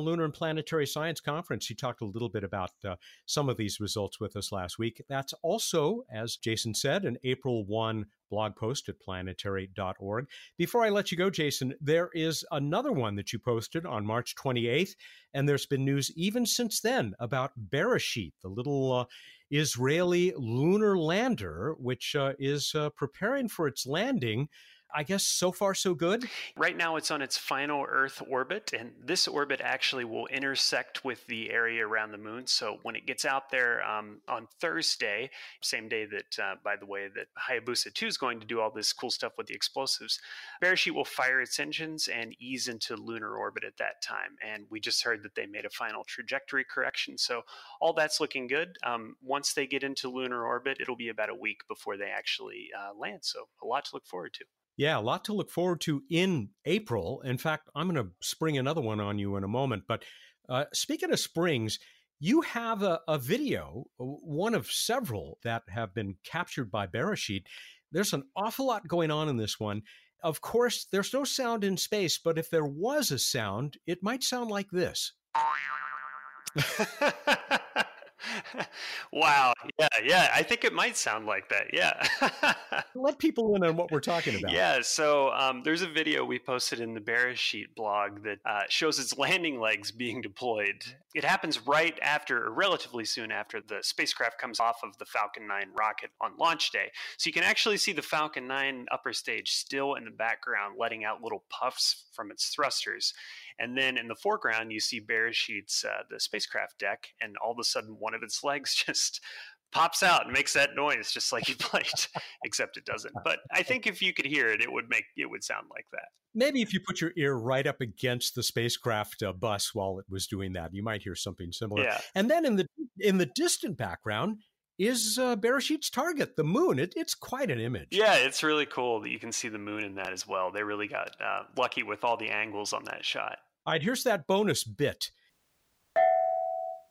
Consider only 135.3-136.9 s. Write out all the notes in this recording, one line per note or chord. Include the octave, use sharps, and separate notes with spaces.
E5 F#5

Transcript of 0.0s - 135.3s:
Lunar and Planetary Science Conference. She talked a little bit about uh, some of these results with us last week. That's also, as Jason said, an April 1 blog post at planetary.org. Before I let you go, Jason, there is another one that you posted on March 28th, and there's been news even since then about Beresheet, the little uh, Israeli lunar lander, which uh, is uh, preparing for its landing I guess so far so good. Right now, it's on its final Earth orbit, and this orbit actually will intersect with the area around the moon. So when it gets out there um, on Thursday, same day that, uh, by the way, that Hayabusa 2 is going to do all this cool stuff with the explosives, Beresheet will fire its engines and ease into lunar orbit at that time. And we just heard that they made a final trajectory correction. So all that's looking good. Um, once they get into lunar orbit, it'll be about a week before they actually uh, land. So a lot to look forward to. Yeah, a lot to look forward to in April. In fact, I'm going to spring another one on you in a moment. But uh, speaking of springs, you have a, a, video, one of several that have been captured by Beresheet. There's an awful lot going on in this one. Of course, there's no sound in space, but if there was a sound, it might sound like this. wow. Yeah. Yeah. I think it might sound like that. Yeah. Let people in on what we're talking about. Yeah. So um, there's a video we posted in the Beresheet blog that uh, shows its landing legs being deployed. It happens right after, or relatively soon after, the spacecraft comes off of the Falcon 9 rocket on launch day. So you can actually see the Falcon 9 upper stage still in the background, letting out little puffs from its thrusters. And then in the foreground, you see Beresheet's uh, the spacecraft deck, and all of a sudden, one of its legs just pops out and makes that noise, just like you played, except it doesn't. But I think if you could hear it, it would make it would sound like that. Maybe if you put your ear right up against the spacecraft uh, bus while it was doing that, you might hear something similar. Yeah. And then in the in the distant background, is uh, Beresheet's target, the moon. It, it's quite an image. Yeah, it's really cool that you can see the moon in that as well. They really got uh, lucky with all the angles on that shot. All right, here's that bonus bit